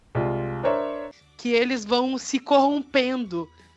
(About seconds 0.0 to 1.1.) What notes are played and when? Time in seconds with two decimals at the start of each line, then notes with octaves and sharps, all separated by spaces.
0.15 C2 G#3 F4
0.63 D4 A#4 C5 C#5 E5